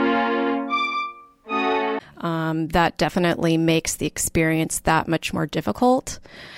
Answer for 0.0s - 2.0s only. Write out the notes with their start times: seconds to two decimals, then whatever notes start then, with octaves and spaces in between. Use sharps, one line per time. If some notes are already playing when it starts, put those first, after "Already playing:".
Already playing: A#3 C#4 F4
0.72 D6
1.49 A3 C#4 F#4 A4 D#6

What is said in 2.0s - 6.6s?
Um, that definitely makes the experience that much more difficult.